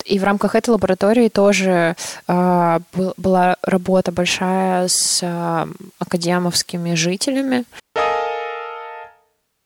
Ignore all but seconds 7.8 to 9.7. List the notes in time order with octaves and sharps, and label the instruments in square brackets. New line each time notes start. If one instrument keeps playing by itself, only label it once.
[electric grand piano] A4 A#4 D#5 F5 G#5 D#6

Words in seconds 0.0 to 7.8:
И в рамках этой лаборатории тоже а, был- была работа большая с а, академовскими жителями.